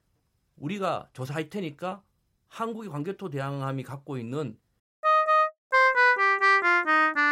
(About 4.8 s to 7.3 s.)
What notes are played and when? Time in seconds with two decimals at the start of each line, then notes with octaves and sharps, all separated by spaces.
5.05 D#5
5.27 D#5
5.73 C5
5.96 B4
6.19 G4
6.41 G4
6.63 F4
6.87 D#4
7.16 D4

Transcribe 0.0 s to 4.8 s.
우리가 조사할 테니까 한국의 관계토 대항함이 갖고 있는